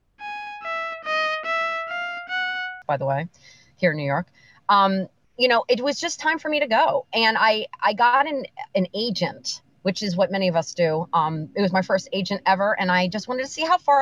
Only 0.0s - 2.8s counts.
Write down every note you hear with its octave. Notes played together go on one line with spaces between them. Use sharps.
G#5
E5
D#5
E5
F5
F#5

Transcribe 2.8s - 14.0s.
by the way, here in New York. Um, you know, it was just time for me to go. And I I got an an agent, which is what many of us do. Um, it was my first agent ever, and I just wanted to see how far